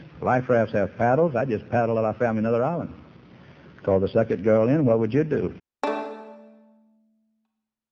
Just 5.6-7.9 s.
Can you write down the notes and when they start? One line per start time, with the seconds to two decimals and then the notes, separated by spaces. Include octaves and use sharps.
5.83 A3 D4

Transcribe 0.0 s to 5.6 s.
Life rafts have paddles. I just paddle till I found another island. Called the second girl in. What would you do?